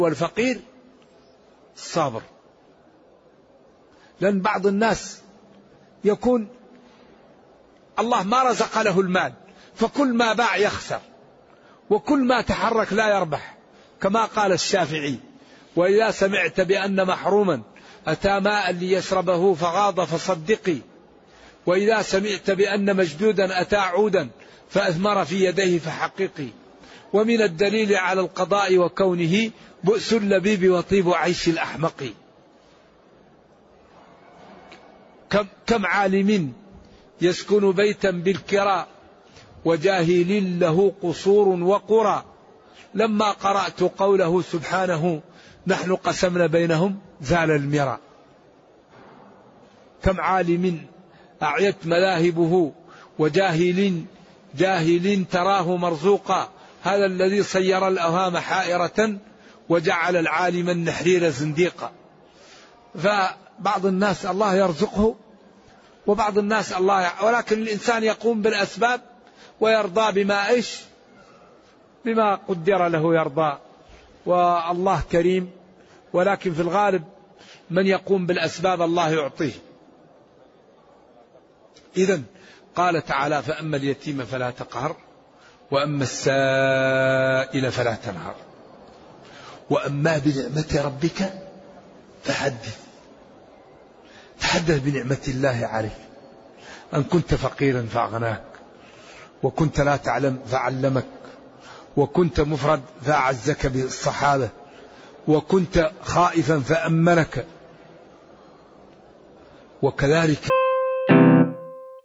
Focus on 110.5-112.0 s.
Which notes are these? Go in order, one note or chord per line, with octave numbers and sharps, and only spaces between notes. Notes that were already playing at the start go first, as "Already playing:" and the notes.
Already playing: C5
E2 C3 E3 G3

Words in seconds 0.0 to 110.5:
والفقير الصابر لأن بعض الناس يكون الله ما رزق له المال فكل ما باع يخسر وكل ما تحرك لا يربح كما قال الشافعي وإذا سمعت بأن محروما أتى ماء ليشربه فغاض فصدقي وإذا سمعت بأن مجدودا أتى عودا فأثمر في يديه فحققي ومن الدليل على القضاء وكونه بؤس اللبيب وطيب عيش الأحمق. كم, كم عالم يسكن بيتا بالكراء وجاهل له قصور وقرى. لما قرأت قوله سبحانه نحن قسمنا بينهم زال المرى. كم عالم أعيت مذاهبه وجاهل جاهل تراه مرزوقا. هذا الذي صير الأوهام حائرة وجعل العالم النحرير زنديقا. فبعض الناس الله يرزقه وبعض الناس الله ولكن الإنسان يقوم بالأسباب ويرضى بما إيش؟ بما قدر له يرضى. والله كريم. ولكن في الغالب من يقوم بالأسباب الله يعطيه. إذا قال تعالى فأما اليتيم فلا تقهر. وأما السائل فلا تنهر. وأما بنعمة ربك فحدث. تحدث بنعمة الله عليك أن كنت فقيرا فأغناك. وكنت لا تعلم فعلمك. وكنت مفرد فأعزك بالصحابة. وكنت خائفا فأمنك. وكذلك